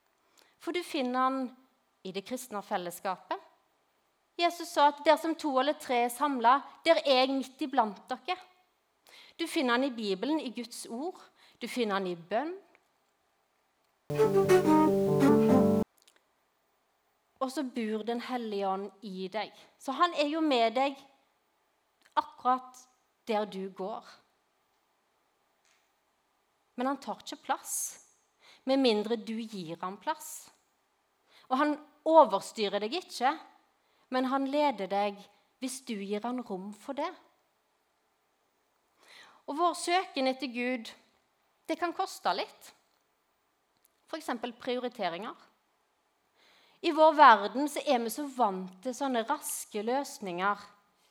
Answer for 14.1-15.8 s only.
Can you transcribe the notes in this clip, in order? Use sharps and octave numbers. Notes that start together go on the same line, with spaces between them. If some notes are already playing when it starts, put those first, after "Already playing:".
Already playing: D3
A4
G3
G4
D3
F#4
G3 D#4
G3
D3
C#4
A3 D4
G2 C4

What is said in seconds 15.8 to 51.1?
Og så bor Den hellige ånd i deg. Så han er jo med deg akkurat der du går. Men han tar ikke plass med mindre du gir ham plass. Og han overstyrer deg ikke, men han leder deg hvis du gir ham rom for det. Og vår søken etter Gud, det kan koste litt. F.eks. prioriteringer. I vår verden er vi så vant til sånne raske løsninger